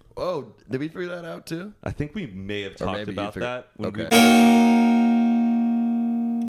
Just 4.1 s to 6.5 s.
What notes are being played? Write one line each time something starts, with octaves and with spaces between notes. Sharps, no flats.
A#3 D#4 F#4 A#4 C#5 G5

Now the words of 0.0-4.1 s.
Oh, did we figure that out too? I think we may have Or talked maybe you about figured- that when we okay.